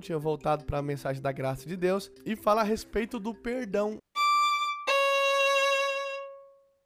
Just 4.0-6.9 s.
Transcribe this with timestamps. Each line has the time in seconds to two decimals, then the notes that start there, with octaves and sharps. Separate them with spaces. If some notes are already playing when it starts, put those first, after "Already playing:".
4.16 D6
4.87 C#5